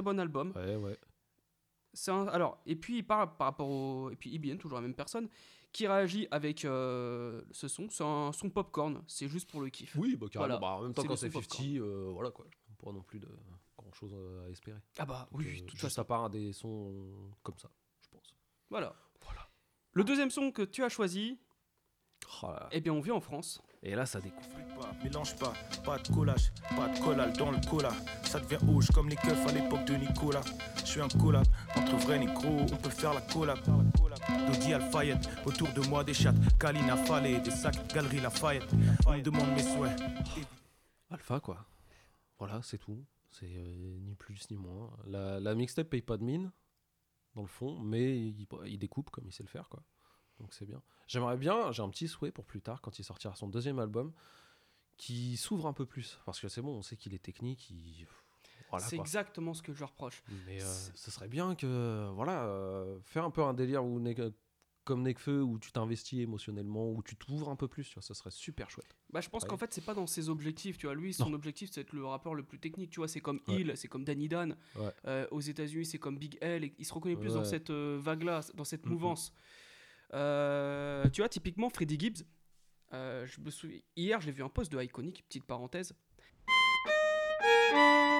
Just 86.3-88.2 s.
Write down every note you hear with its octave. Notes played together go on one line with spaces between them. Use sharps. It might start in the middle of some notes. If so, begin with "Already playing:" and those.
C6
D#5
A#4 G#5
D4 B5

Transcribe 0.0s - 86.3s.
bon album. Ouais, ouais. C'est un- alors, et puis il parle par rapport au. Et puis IBN, toujours la même personne, qui réagit avec euh, ce son. C'est un son popcorn, c'est juste pour le kiff. Oui, bah, carrément. Voilà. Bah, en même temps, quand c'est son 50, euh, voilà quoi. Pas non plus de grand chose à espérer. Ah bah Donc, oui, euh, de toute juste façon. à part des sons comme ça, je pense. Voilà. Le deuxième son que tu as choisi, Oh là là. eh bien on vit en France. Et là, ça découvre. pas, mélange pas, pas de collage, pas de collage dans le cola. Ça devient rouge comme les keufs à l'époque de Nicolas. Je suis un collab, entre vrais négros, on peut faire la collab. Autour de moi des chattes, Kalina des sacs, Lafayette. On me demande mes souhaits. Alpha, quoi. Voilà, c'est tout. C'est euh, ni plus ni moins. La, mixtape paye pas de mine, dans le fond, mais il, découpe comme il sait le faire, quoi. Donc c'est bien. J'aimerais bien, j'ai un petit souhait pour plus tard, quand il sortira son deuxième album, qui s'ouvre un peu plus. Parce que c'est bon, on sait qu'il est technique. Voilà, c'est exactement ce que je reproche. Mais euh, ce serait bien que, voilà, euh, faire un peu un délire où, comme Nekfeu, où tu t'investis émotionnellement, où tu t'ouvres un peu plus, tu vois, ça serait super chouette. Bah, je pense Ouais. qu'en fait, c'est pas dans ses objectifs. Tu vois, lui, son objectif, c'est d'être le rappeur le plus technique. Tu vois, c'est comme Ouais. Hill, c'est comme Danny Dan. Ouais. Euh, aux États-Unis, c'est comme Big L. et il se reconnaît plus dans cette euh, vague-là, dans cette mouvance. Euh, tu vois, typiquement, Freddie Gibbs. je me souviens, hier, j'ai vu un post de Iconic, petite parenthèse,